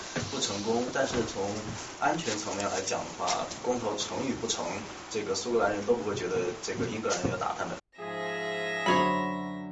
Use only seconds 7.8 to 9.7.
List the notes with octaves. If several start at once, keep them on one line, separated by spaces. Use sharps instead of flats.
G#2 F3 G#4 E5 A#6
F#2 D3 F#3 C5 C#5 B5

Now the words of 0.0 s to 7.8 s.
不成功，但是从安全层面来讲的话，公投成与不成，这个苏格兰人都不会觉得这个英格兰人要打他们。